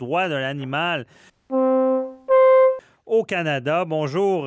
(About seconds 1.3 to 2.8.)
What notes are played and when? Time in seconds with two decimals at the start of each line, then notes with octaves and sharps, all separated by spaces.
1.52 C4
2.30 C5